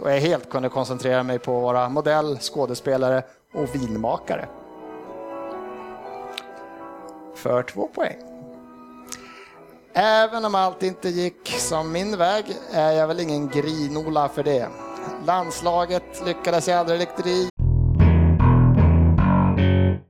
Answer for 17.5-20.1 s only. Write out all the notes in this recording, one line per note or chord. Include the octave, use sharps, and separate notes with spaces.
E1
E2 C#3 G#3
E1
E2 C#3 G#3
F#1
F#2 C#3